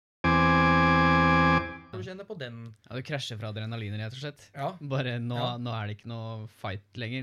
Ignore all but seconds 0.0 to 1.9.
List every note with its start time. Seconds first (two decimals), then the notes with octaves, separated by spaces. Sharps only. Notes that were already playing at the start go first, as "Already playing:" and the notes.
0.24 E2 C4 G#5 D6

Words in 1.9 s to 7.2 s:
får du kjenne på den. ja, du krasjer fra adrenaliner, rett og slett. Ja, Bare nå, Ja. nå er det ikke noe fight lenger.